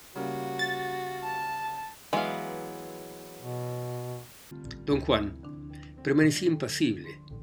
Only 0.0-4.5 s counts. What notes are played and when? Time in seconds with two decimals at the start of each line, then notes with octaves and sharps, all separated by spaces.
0.16 C#3 G3 A#3 F#4
0.59 A6
1.24 A5
2.13 E3 F#3 G#3 B3 F5
3.40 B2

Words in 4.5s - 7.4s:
Don Juan permanecía impasible